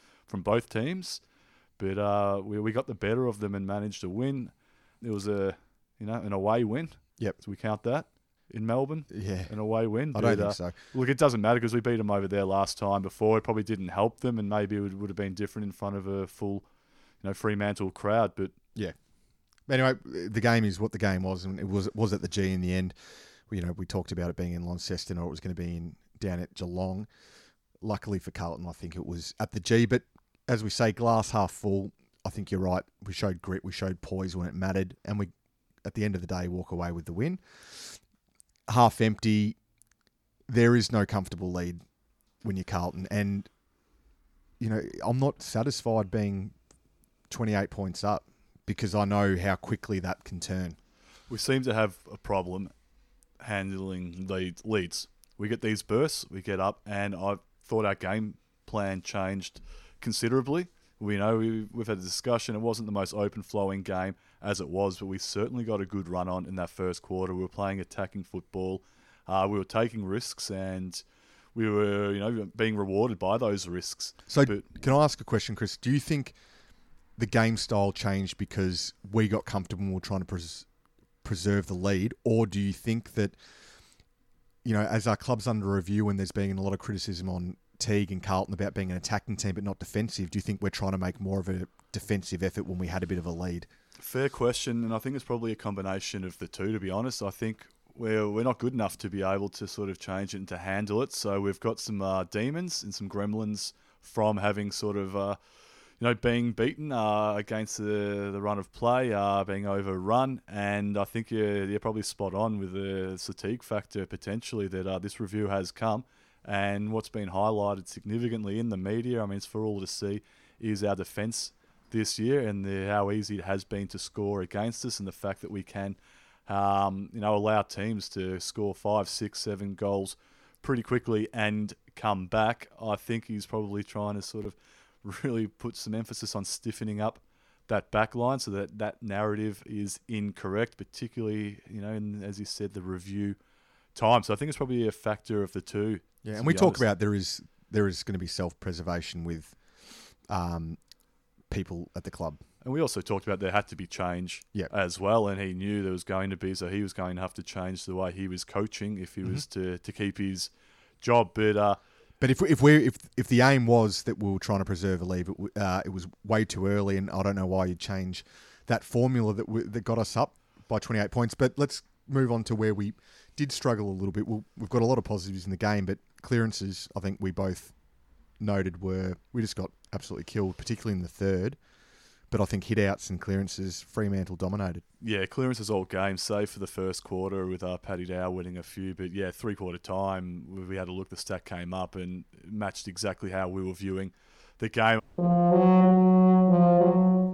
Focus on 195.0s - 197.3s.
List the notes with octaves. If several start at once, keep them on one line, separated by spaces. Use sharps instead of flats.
F3
F#3
F#3
F3
F#3